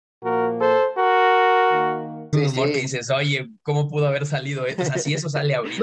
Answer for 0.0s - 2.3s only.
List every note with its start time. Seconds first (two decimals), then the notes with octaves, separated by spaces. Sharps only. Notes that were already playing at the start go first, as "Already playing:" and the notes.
0.23 A#2 F3 A#3 F#4 A#4
0.60 A4 C5
0.97 F#4 A#4
1.72 D#3 A#3